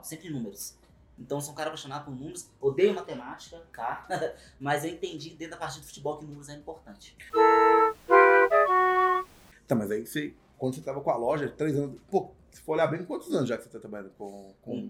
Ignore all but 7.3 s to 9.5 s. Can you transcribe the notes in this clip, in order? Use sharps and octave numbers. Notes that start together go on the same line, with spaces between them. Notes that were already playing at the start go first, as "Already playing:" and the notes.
E4 A4 A#4 E6
F4 G4 B4 C6
G#4 D5 E5 D#6
F#4 C#6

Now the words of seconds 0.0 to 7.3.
Sempre números. Então, eu sou um cara apaixonado por números. Odeio matemática, tá? Mas eu entendi dentro da parte do futebol que números é importante.